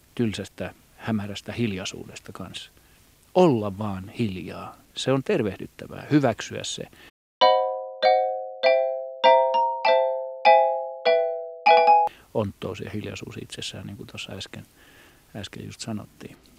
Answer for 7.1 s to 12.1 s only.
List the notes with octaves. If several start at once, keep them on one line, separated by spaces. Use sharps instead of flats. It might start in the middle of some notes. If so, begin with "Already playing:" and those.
C5 D#5 F#5 B5
C5 D#5 F#5
C5 E5 G5
C5 E5 G5 A#5
A#5
C5 E5 G5 A5
C5 E5 G5 G#5
B4 E5 G5
B4 E5 G5 G#5
G5
G#5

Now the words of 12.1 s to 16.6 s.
onttous ja hiljaisuus itsessään, niin kuin tuossa äsken, äsken just sanottiin.